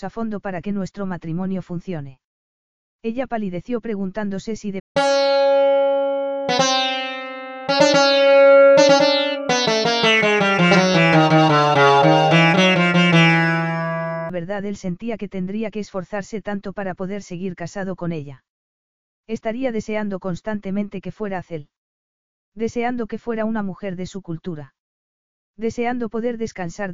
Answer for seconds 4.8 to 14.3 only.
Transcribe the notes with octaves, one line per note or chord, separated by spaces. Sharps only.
C#4
B3
C4
C#4
D4
C#4
D4
C#4
D4
B3
A3
A#3
A3
G#3
G3
F3
G3
F#3
E3
D#3
D#3
D3
C#3
D#3
E3
G3
F#3
F3
F3
E3